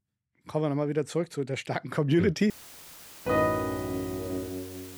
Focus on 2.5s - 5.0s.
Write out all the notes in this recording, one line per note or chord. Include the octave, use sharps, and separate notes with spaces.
A1 F#2 D#3 B4 D#5